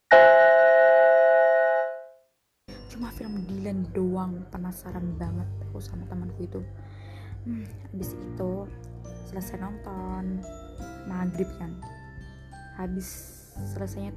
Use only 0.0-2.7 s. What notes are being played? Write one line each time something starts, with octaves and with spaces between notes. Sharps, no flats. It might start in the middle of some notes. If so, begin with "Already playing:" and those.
C5 E5 G#5 F#6 A#6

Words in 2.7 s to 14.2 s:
Cuma film Dilan doang penasaran banget aku sama temanku itu. Hmm, habis itu selesai nonton maghrib kan. Habis selesainya